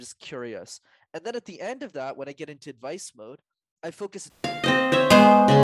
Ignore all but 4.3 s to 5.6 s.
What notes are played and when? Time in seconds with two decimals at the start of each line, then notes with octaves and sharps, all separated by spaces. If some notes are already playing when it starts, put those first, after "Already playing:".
4.44 F5
4.64 C4 C5 D#5
4.92 C5 C#5 E5
5.10 G#3 B3 C5
5.48 C#3 G#4 C6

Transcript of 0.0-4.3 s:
just curious. And then at the end of that, when I get into advice mode, I focus